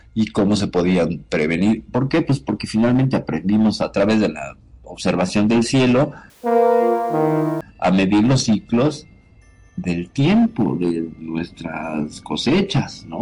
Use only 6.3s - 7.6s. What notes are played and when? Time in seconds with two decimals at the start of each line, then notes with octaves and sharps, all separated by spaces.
6.44 A#3 B4
6.82 F4
7.11 D#3 E4